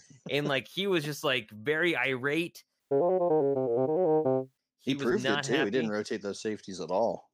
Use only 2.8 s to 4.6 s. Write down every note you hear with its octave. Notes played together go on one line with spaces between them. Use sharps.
C#3
F3
F#3
F3
D#3
C#3
C3
A#2
C3
D#3
F#3
D#3
C3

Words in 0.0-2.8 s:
and like he was just like very irate.